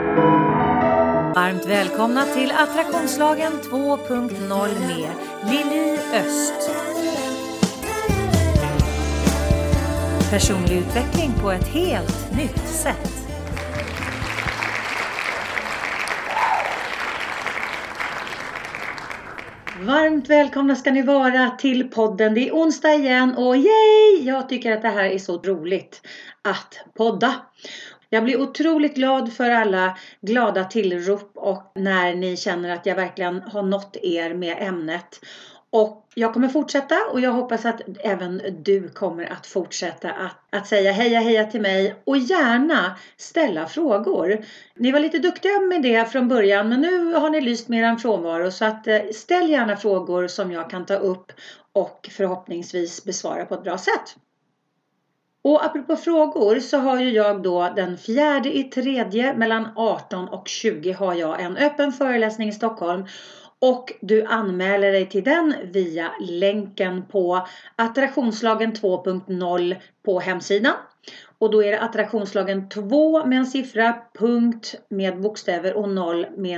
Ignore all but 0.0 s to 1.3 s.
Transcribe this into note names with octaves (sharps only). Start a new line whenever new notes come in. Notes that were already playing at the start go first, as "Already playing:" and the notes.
Already playing: C#2 E3
D#3 B4
E2
F#5
E2 E5
D#3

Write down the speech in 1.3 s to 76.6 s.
Varmt välkomna till Attraktionslagen 2.0 med Lili Öst. Personlig utveckling på ett helt nytt sätt. Varmt välkomna ska ni vara till podden. Det är onsdag igen och yay! Jag tycker att det här är så roligt att podda. Jag blir otroligt glad för alla glada tillrop och när ni känner att jag verkligen har nått er med ämnet. Och jag kommer fortsätta och jag hoppas att även du kommer att fortsätta att, att säga heja heja till mig och gärna ställa frågor. Ni var lite duktiga med det från början men nu har ni lyst med er frånvaro så att eh, ställ gärna frågor som jag kan ta upp och förhoppningsvis besvara på ett bra sätt. Och apropå frågor så har ju jag då den fjärde i tredje mellan 18 och 20 har jag en öppen föreläsning i Stockholm och du anmäler dig till den via länken på attraktionslagen 2.0 på hemsidan. Och då är det attraktionslagen 2 med en siffra, punkt med bokstäver och 0 med